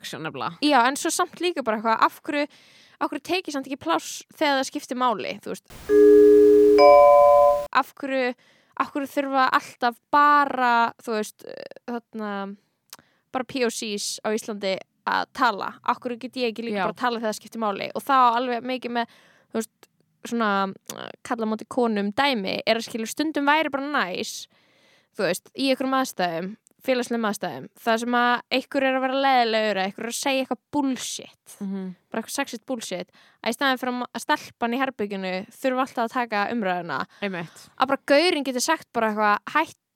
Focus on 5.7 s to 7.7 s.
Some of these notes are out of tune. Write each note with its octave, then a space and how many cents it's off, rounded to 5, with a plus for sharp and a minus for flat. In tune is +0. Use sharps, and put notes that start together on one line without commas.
D4 +45 G#4 +10
D5 -20 F5 +35 B5 +45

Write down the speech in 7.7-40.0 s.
Af hverju, af hverju þurfa alltaf bara þú veist þarna bara POCs á Íslandi að tala? Af hverju get ég ekki líka Já. bara að tala þegar það skiptir máli? Og þá alveg mikið með þú veist svona kalla móti konum dæmi er að skilja stundum væri bara næs þú veist, í einhverjum aðstæðum félagslegum aðstæðum, það sem að einhver er að vera leðilegur eða einhver er að segja eitthvað bullshit Mhm. bara eitthvað sexist bullshit að í staðin fyrir að stelpan í herbygginu þurfa alltaf að taka umræðuna. Einmitt. Að bara gaurin getur sagt bara eitthvað hætt,